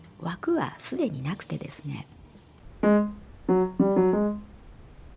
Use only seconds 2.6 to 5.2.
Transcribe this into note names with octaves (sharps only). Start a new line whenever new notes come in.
G#3
F#3
G3
F#3
G#3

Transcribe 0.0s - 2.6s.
う枠はすでになくてですね、